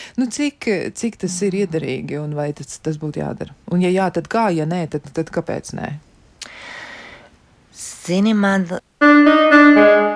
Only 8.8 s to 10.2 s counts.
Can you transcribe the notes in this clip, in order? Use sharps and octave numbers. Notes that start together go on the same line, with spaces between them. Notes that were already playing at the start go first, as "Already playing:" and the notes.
D4
D#4
D4
G#3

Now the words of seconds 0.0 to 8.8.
Nu, cik, cik tas ir iederīgi un vai tas, tas būtu jādara? Un ja jā, tad kā, ja nē, tad, tad kāpēc nē? Zini, man